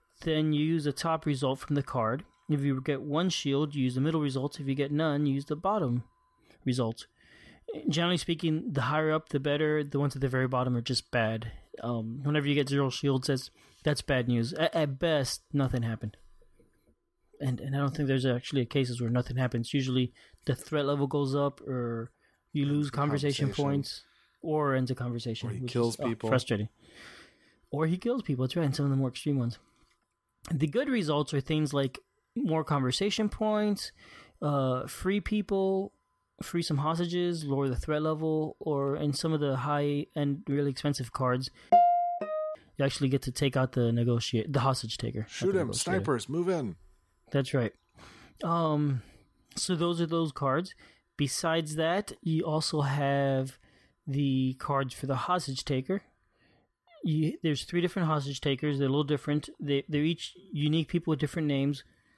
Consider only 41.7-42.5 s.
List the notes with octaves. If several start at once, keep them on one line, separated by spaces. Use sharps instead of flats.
F5
D#5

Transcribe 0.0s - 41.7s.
then you use the top result from the card. If you get one shield, you use the middle result. If you get none, use the bottom result. Generally speaking, the higher up, the better. The ones at the very bottom are just bad. Um, whenever you get zero shields, that's that's bad news. At, at best, nothing happened and and I don't think there's actually cases where nothing happens. Usually the threat level goes up, or you lose conversation, conversation. points, or ends a conversation. Or he which kills is, oh, people. frustrating. Or he kills people. That's right. And some of the more extreme ones. The good results are things like more conversation points, uh, free people, free some hostages, lower the threat level, or in some of the high and really expensive cards,